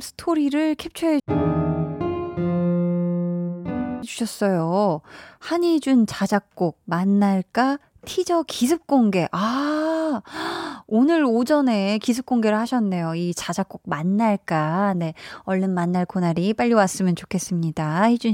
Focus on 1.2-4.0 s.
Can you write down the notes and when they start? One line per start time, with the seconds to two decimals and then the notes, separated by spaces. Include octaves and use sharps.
1.28 E2 D#3 D4 G#4
2.01 F4
2.37 F3
3.65 B3 D4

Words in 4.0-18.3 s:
주셨어요. 한희준 자작곡 만날까 티저 기습 공개. 아, 오늘 오전에 기습 공개를 하셨네요. 이 자작곡 만날까. 네. 얼른 만날 그날이 빨리 왔으면 좋겠습니다. 희준